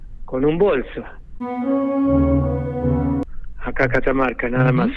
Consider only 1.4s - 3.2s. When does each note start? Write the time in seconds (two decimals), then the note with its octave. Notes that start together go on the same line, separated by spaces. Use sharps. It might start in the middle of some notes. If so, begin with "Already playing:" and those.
Already playing: B3
1.66 C#4
2.04 D#2 C#3
2.41 B3
2.77 D#2 C#3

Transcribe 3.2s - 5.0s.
acá a Catamarca, nada más.